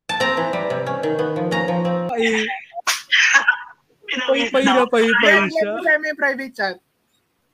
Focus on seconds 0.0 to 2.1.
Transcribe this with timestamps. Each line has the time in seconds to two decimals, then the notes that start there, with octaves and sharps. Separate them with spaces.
0.09 A5
0.20 C4 A#5
0.37 E3
0.53 G3
0.70 C3
0.86 C#4
1.03 D#3
1.19 B3
1.36 F3
1.51 C#4 A#5
1.68 F3
1.85 C4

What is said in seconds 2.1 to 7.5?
eh. Pahila, na- pahila siya. namin yung private chat.